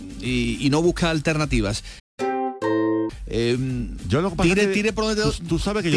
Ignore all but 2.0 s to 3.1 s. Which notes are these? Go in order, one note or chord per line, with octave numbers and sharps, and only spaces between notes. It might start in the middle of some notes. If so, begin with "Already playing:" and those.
C4 G4
A2 C5 A#5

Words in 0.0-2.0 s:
y, y no busca alternativas.